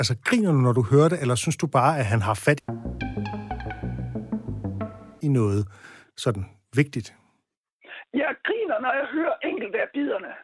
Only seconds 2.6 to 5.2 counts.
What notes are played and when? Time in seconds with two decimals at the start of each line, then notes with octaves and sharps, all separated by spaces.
2.68 A#2
2.85 B1
3.01 G#1 G5
3.17 G#2
3.25 G#5
3.33 G#3
3.51 B1 F#5
3.60 G5
3.66 A2 F#5
3.83 B1
3.99 B1
4.15 A2
4.32 A3
4.48 G#1
4.64 G2
4.81 A3